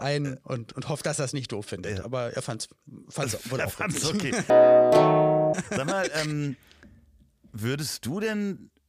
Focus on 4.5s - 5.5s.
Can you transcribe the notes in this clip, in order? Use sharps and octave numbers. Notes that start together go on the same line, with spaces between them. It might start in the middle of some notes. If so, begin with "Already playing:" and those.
Already playing: B2 G#3 B3 C#4 D#4 C#5 D#5
D#3 F#3 A3